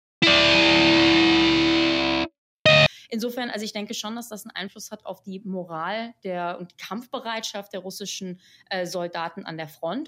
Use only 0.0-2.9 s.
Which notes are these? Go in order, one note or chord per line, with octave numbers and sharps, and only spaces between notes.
E4 D5
D2 D#5